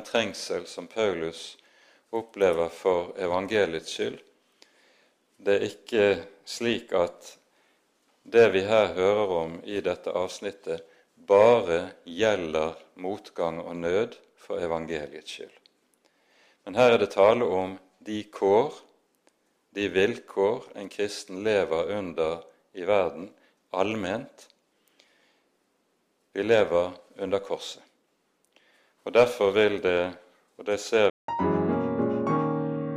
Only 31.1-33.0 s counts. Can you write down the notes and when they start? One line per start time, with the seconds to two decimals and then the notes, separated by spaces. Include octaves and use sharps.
31.28 A#5
31.39 F#2 E3 G#3 B5
31.68 B2 A#3 C#4
31.98 A#2 G#3 C#4
32.27 D#3 A#3 C#4 C#6